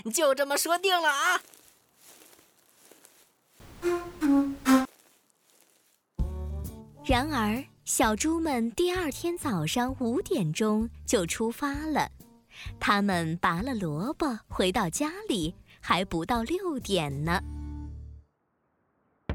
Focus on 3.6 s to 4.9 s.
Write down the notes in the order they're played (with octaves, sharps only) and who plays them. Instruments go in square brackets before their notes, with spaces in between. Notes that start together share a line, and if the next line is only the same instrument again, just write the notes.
[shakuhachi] F4
D#4
C#4
C4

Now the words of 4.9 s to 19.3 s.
然而，小猪们第二天早上五点钟就出发了。他们拔了萝卜，回到家里还不到六点呢。